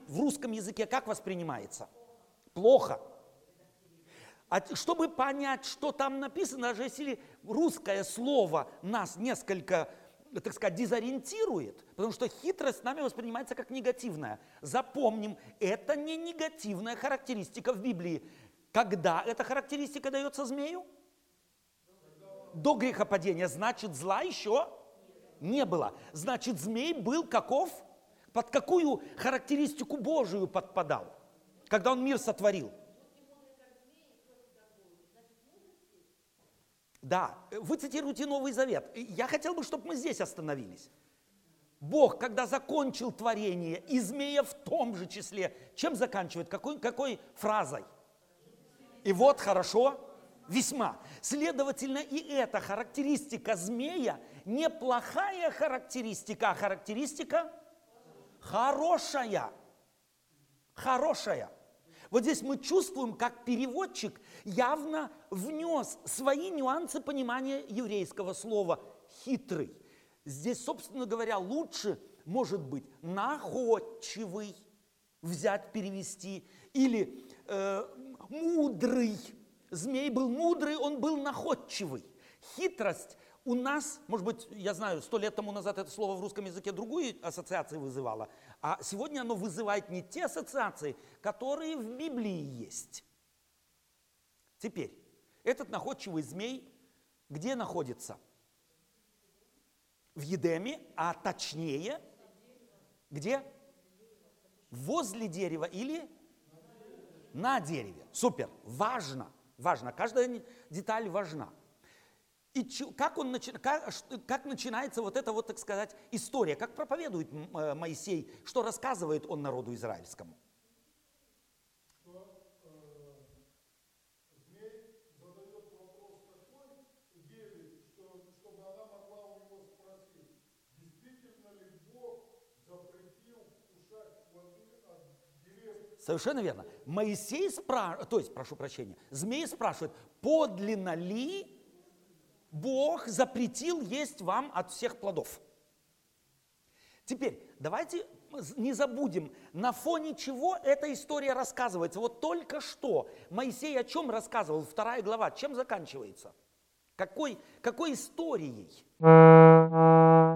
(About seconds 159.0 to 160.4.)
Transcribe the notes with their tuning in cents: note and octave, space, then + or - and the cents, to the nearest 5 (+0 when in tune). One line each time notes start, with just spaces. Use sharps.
E3 -30
E3 -25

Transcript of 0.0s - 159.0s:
в русском языке как воспринимается? Плохо. А чтобы понять, что там написано, даже если русское слово нас несколько, так сказать, дезориентирует, потому что хитрость нами воспринимается как негативная. Запомним, это не негативная характеристика в Библии. Когда эта характеристика дается змею? До грехопадения. Значит, зла еще не было. Значит, змей был каков? Под какую характеристику Божию подпадал, когда он мир сотворил? Да, вы цитируете Новый Завет. Я хотел бы, чтобы мы здесь остановились. Бог, когда закончил творение, и змея в том же числе, чем заканчивает? Какой, какой фразой? И вот хорошо, весьма. Следовательно, и эта характеристика змея неплохая характеристика, а характеристика хорошая. Хорошая. Вот здесь мы чувствуем, как переводчик явно внес свои нюансы понимания еврейского слова «хитрый». Здесь, собственно говоря, лучше может быть находчивый, взять, перевести, или э, мудрый. Змей был мудрый, он был находчивый. Хитрость у нас, может быть, я знаю, сто лет тому назад это слово в русском языке другую ассоциацию вызывало, а сегодня оно вызывает не те ассоциации, которые в Библии есть. Теперь, этот находчивый змей где находится? В Едеме, а точнее, где? Возле дерева или на дереве. Супер, важно, важно, каждая деталь важна. И как, он, как, начинается вот эта вот, так сказать, история, как проповедует э, Моисей, что рассказывает он народу израильскому? Совершенно верно. Моисей спрашивает, то есть, прошу прощения, змей спрашивает, подлинно ли Бог запретил есть вам от всех плодов. Теперь, давайте не забудем, на фоне чего эта история рассказывается. Вот только что Моисей о чем рассказывал, вторая глава, чем заканчивается? Какой, какой историей?